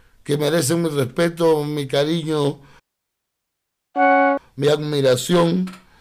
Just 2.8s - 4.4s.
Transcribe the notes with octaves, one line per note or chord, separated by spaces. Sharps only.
C#4 F#5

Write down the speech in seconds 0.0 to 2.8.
que merecen mi respeto, mi cariño,